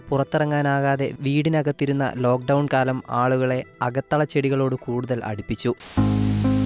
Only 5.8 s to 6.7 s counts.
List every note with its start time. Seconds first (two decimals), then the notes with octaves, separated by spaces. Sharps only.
5.97 G#1 G#2 C4
6.44 C4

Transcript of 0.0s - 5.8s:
പുറത്തിറങ്ങാനാകാതെ വീടിനകത്തിരുന്ന ലോക്ക്ഡൌൺ കാലം ആളുകളെ അകത്തള ചെടികളോട് കൂടുതൽ അടുപ്പിച്ചു.